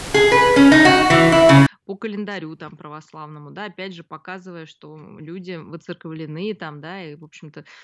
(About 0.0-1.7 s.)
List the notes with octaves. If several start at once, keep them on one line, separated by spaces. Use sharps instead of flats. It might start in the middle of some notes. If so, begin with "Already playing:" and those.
G#4
B4
C#4
D#4
F#4
E3
E4
C#3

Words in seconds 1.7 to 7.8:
по календарю там православному, да, опять же показывая, что люди выцерковлены там, да, и, в общем-то,